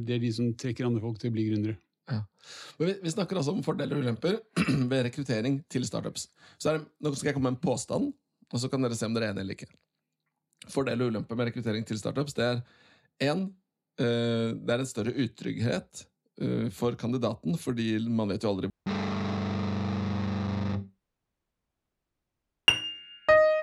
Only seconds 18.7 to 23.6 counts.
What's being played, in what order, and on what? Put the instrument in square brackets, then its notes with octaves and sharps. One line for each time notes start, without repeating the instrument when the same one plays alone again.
[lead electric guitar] G2 A3
[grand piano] F7
D#5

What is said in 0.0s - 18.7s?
det er de som trekker andre folk til å bli gründere. Ja. Men vi, vi snakker altså om fordeler og ulemper ved rekruttering til startups. Så er det, nå skal jeg komme med en påstand, og så kan dere se om dere er enige eller ikke. Fordel og ulempe med rekruttering til startups det er en, eh, det er en større utrygghet eh, for kandidaten, fordi man vet jo aldri